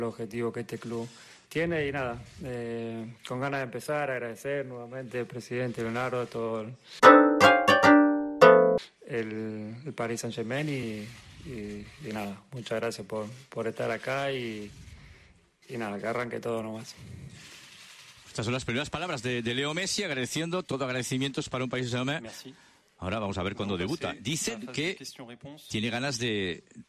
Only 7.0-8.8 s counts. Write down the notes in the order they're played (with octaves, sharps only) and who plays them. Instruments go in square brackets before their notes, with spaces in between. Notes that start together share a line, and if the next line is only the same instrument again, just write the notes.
[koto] C4 D4 D#4 G4 A4 B4
G4 C5 C#5 F5 G#5
C#5 D5 G5
D4 G4 A#4
F3 A3 B3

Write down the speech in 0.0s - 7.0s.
el objetivo que este club tiene. Y nada, eh, con ganas de empezar, agradecer nuevamente al presidente Leonardo, a todo